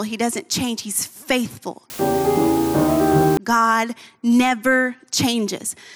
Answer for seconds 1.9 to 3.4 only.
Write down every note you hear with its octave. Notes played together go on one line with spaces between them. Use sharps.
E2 C#3 E3 G4
G#4
E2 C#3 E3
D#2 D#3 D#4
E4
G4
D#2 D#3 G4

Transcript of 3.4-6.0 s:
God never changes.